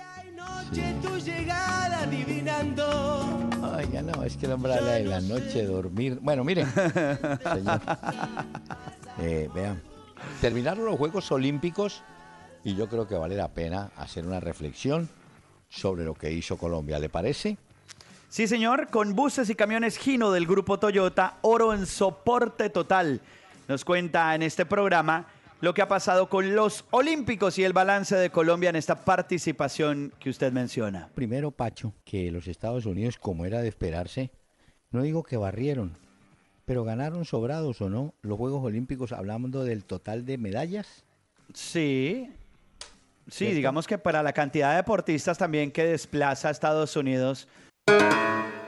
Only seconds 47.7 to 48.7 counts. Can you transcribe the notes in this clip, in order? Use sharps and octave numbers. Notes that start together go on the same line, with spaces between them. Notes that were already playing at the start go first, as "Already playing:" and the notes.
G#3
G#2
A2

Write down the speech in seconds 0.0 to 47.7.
Noche tu llegada adivinando. No, es que el hombre habla de la noche, dormir. Bueno, miren, señor. Eh, vean, terminaron los Juegos Olímpicos y yo creo que vale la pena hacer una reflexión sobre lo que hizo Colombia. ¿Le parece? Sí, señor, con buses y camiones Gino del grupo Toyota, oro en soporte total. Nos cuenta en este programa lo que ha pasado con los Olímpicos y el balance de Colombia en esta participación que usted menciona. Primero, Pacho, que los Estados Unidos, como era de esperarse, no digo que barrieron, pero ganaron sobrados o no los Juegos Olímpicos, hablando del total de medallas. Sí. Sí, ¿Cierto? digamos que para la cantidad de deportistas también que desplaza a Estados Unidos